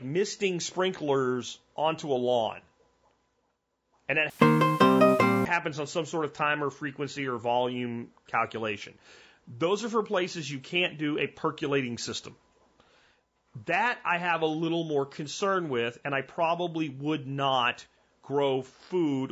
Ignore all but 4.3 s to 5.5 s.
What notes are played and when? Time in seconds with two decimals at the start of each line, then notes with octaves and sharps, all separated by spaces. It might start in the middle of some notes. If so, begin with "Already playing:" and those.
4.41 D#3 A#3 C5
4.61 C5
4.80 C3 G3 C4 C5
5.01 D#5
5.19 A#2 G3 C4 C5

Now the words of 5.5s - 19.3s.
happens on some sort of timer frequency or volume calculation. Those are for places you can't do a percolating system. That I have a little more concern with, and I probably would not grow food